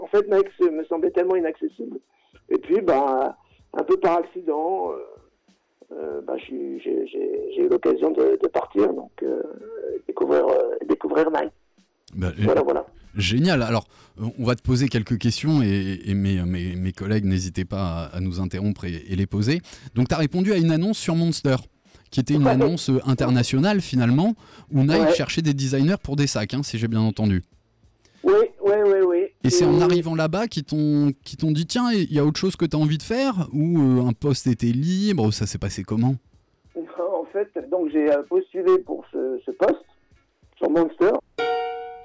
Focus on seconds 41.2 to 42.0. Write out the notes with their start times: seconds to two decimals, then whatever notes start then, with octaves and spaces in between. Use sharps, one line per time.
41.38 A#4 F#5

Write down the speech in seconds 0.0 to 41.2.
En fait Nike me semblait tellement inaccessible. Et puis bah un peu par accident. Euh, euh, bah, j'ai eu l'occasion de, de partir, donc euh, découvrir, euh, découvrir Nike. Bah, Voilà, voilà. Génial. Alors, euh, on va te poser quelques questions et, et mes, mes, mes collègues, n'hésitez pas à, à nous interrompre et, et les poser. Donc, tu as répondu à une annonce sur Monster, qui était une annonce euh, internationale finalement, où Nike Ouais. cherchait des designers pour des sacs, hein, si j'ai bien entendu. Oui, oui, oui, oui. Et c'est en arrivant là-bas qu'ils t'ont dit tiens, il y a autre chose que tu as envie de faire Ou euh, un poste était libre Ça s'est passé comment? Non, en fait, donc j'ai euh, postulé pour ce, ce poste sur Monster.